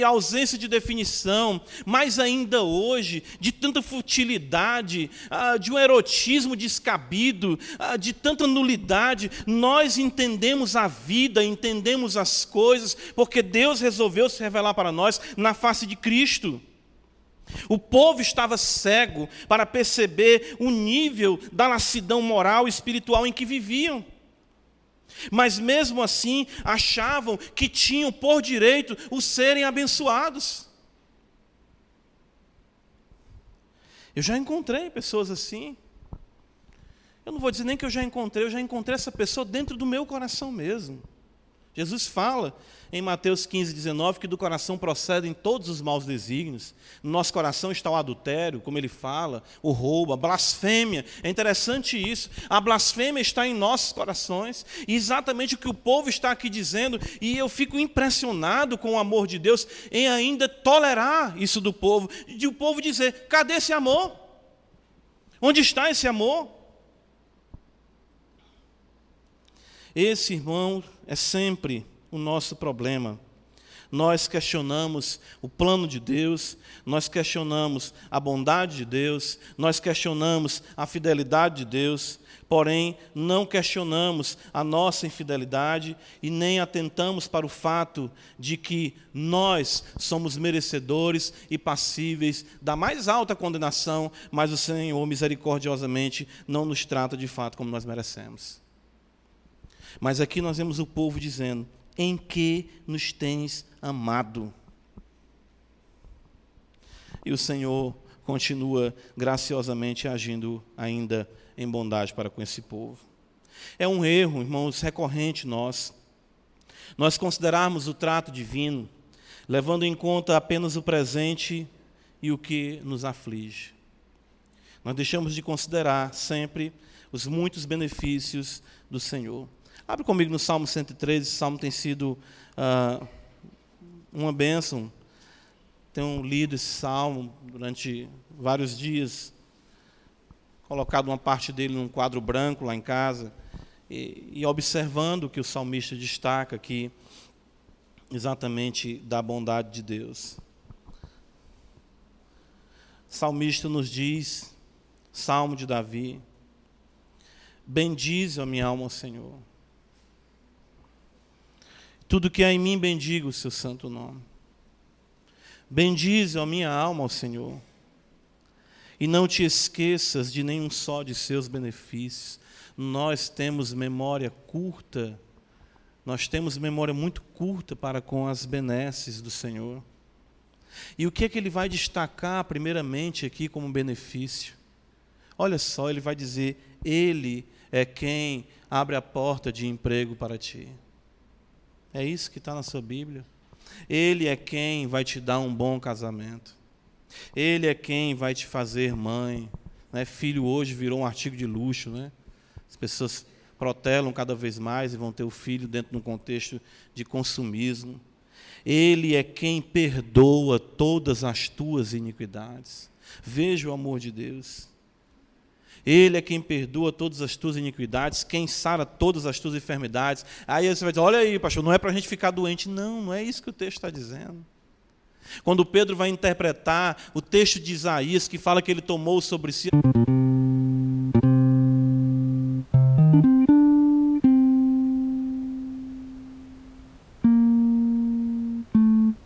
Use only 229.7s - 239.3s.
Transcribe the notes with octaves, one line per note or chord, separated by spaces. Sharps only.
D3
C3
A#2
C3
A#2
C3
C3
D#3
D4
C4
D4
C4
A#3
A3